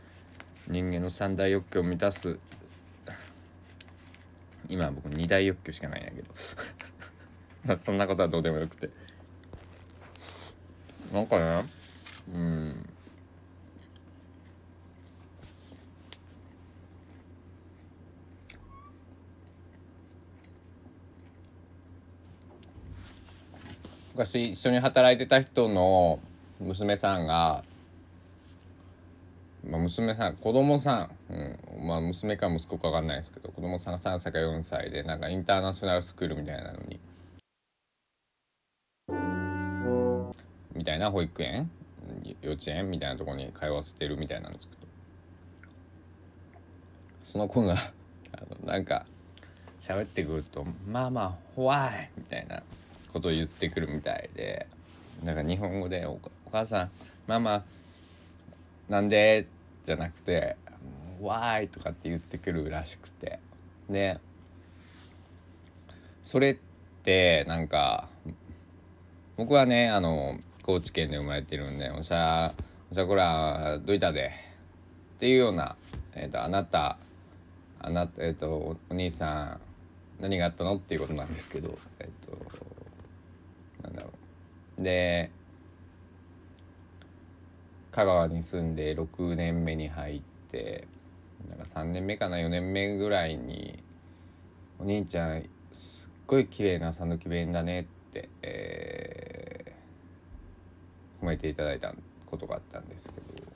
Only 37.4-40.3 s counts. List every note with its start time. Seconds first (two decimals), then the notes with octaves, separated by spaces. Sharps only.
39.08 F#2 D4
39.82 B2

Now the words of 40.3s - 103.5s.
みたいな保育園幼稚園みたいなとこに通わせてるみたいなんですけどその子があのなんか喋ってくると「まあまあホワイ!」みたいなことを言ってくるみたいで。なんか日本語でお「お母さんママなんで?」じゃなくて「わーい」とかって言ってくるらしくてでそれってなんか僕はねあの高知県で生まれてるんで「おしゃおしゃこらどいたで」っていうような「えーと、あなたあなたえっ、ー、とお兄さん何があったの?」っていうことなんですけどえっ、ー、となんだろうで 香川に住んで6年目に入って なんか3年目かな？4年目ぐらいに「お兄ちゃんすっごい綺麗な讃岐弁だね」って、えー、褒めていただいたことがあったんですけど